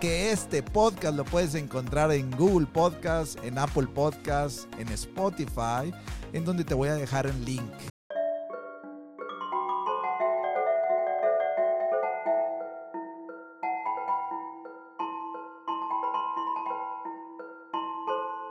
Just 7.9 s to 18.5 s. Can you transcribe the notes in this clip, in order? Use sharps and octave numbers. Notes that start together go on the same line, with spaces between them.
D5
D4 E5
G4 B4
D4
G4 B4
D6
C6
F#4 G5 B5
B5 D6
A4 C5 A5 C6
F#5 A5
F#4 E5 G5
G5
D5 F#5
A4 C5 F#5
E5
F#5
F#4 E5
G5
D5 F#5
D5
A4 C5 E5
D5 F#5
F#4 E5 G5
E5 G5
A4 C5
F#5 A5
E4 E5 G5
B4
E4
B4
E4 F#5 A5
G5 B5
B4
G5 B5
E4
B4
E4 A5 C6
B4
E4 A5 C6
A5
G5 B5
B4 B5
A5 C6
E4 C6
B5
A5
B4 G5 B5
E4
B4
E4 A5 C6
A4 C5 A5 C6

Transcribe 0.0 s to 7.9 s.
que este podcast lo puedes encontrar en Google Podcast, en Apple Podcast, en Spotify, en donde te voy a dejar un link